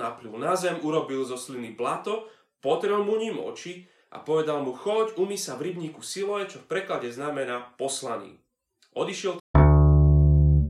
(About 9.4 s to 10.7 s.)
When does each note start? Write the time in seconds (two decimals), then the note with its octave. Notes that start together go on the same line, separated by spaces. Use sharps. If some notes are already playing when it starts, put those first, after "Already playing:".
9.55 D2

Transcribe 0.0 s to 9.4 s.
naplil na zem, urobil zo sliny blato, potrel mu ním oči a povedal mu, choď, umy sa v rybníku Siloe, čo v preklade znamená poslaný. Odišiel